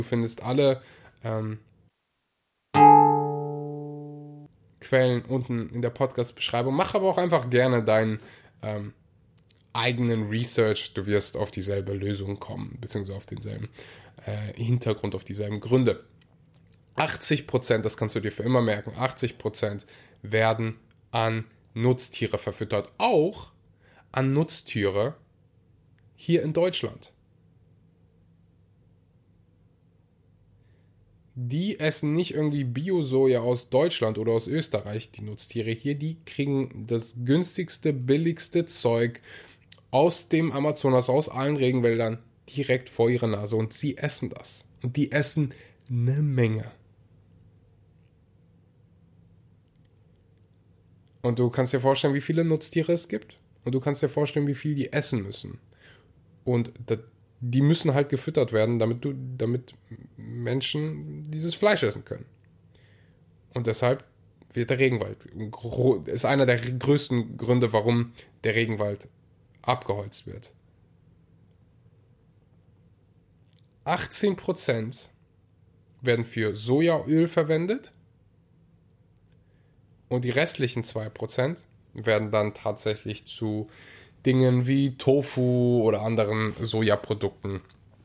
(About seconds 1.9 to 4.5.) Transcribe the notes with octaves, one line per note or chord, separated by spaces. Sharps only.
D3 G#4 A4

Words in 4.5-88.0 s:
Quellen unten in der Podcast-Beschreibung. Mach aber auch einfach gerne deinen ähm, eigenen Research. Du wirst auf dieselbe Lösung kommen, beziehungsweise auf denselben äh, Hintergrund, auf dieselben Gründe. 80 Prozent, das kannst du dir für immer merken, 80 Prozent werden an Nutztiere verfüttert. Auch an Nutztiere hier in Deutschland. Die essen nicht irgendwie Bio-Soja aus Deutschland oder aus Österreich, die Nutztiere hier. Die kriegen das günstigste, billigste Zeug aus dem Amazonas, aus allen Regenwäldern direkt vor ihrer Nase und sie essen das. Und die essen eine Menge. Und du kannst dir vorstellen, wie viele Nutztiere es gibt. Und du kannst dir vorstellen, wie viel die essen müssen. Und die müssen halt gefüttert werden, damit du, damit Menschen dieses Fleisch essen können. Und deshalb wird der Regenwald, ist einer der größten Gründe, warum der Regenwald abgeholzt wird. 18% werden für Sojaöl verwendet und die restlichen 2% werden dann tatsächlich zu Dingen wie Tofu oder anderen Sojaprodukten